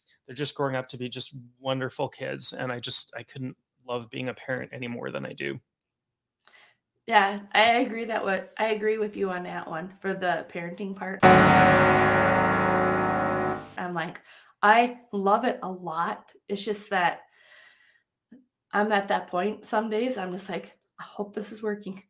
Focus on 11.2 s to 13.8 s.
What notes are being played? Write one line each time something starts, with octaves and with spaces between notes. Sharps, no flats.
G#1 D2 F#3 F#5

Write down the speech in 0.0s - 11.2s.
they're just growing up to be just wonderful kids. And I just I couldn't love being a parent any more than I do. Yeah, I agree that what I agree with you on that one for the parenting part.